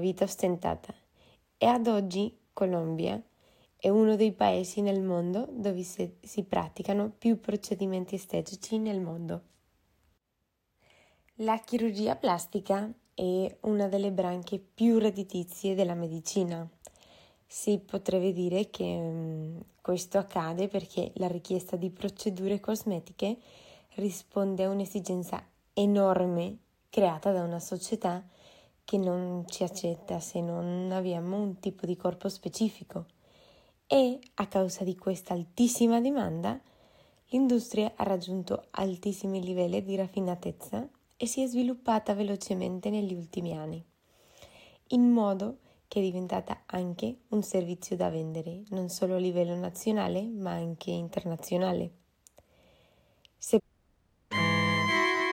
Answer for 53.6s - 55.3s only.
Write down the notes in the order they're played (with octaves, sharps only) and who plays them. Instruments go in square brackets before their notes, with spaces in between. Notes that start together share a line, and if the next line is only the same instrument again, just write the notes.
[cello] G#2 E3 [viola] C6
[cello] E4 F#4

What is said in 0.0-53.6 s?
vita ostentata. E ad oggi Colombia è uno dei paesi nel mondo dove si, praticano più procedimenti estetici nel mondo. La chirurgia plastica è una delle branche più redditizie della medicina si potrebbe dire che um, questo accade perché la richiesta di procedure cosmetiche risponde a un'esigenza enorme creata da una società che non ci accetta se non abbiamo un tipo di corpo specifico. E a causa di questa altissima domanda l'industria ha raggiunto altissimi livelli di raffinatezza e si è sviluppata velocemente negli ultimi anni, in modo che è diventata anche un servizio da vendere, non solo a livello nazionale, ma anche internazionale. Se